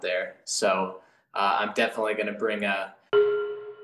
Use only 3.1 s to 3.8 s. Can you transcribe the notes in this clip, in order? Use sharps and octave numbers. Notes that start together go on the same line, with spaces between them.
G#4